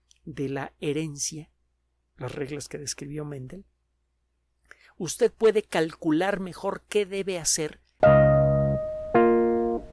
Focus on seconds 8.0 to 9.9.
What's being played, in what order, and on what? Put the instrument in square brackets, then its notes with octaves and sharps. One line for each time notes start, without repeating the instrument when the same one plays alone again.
[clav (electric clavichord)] C#2 F5 [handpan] D#5
[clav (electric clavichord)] A#3 F4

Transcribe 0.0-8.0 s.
de la herencia, las reglas que describió Mendel, usted puede calcular mejor qué debe hacer